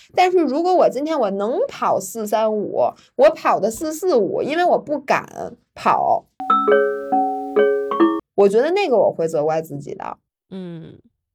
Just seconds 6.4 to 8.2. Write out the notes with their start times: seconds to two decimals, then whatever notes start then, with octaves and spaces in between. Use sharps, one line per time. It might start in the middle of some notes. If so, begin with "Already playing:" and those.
Already playing: C#4
6.50 E6
6.68 G#4 C#5
7.12 C#4
7.56 G#4 C#5
7.91 C#6
8.00 E4 D6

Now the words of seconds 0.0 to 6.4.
但是如果我今天我能跑四三五，我跑的四四五，因为我不敢跑，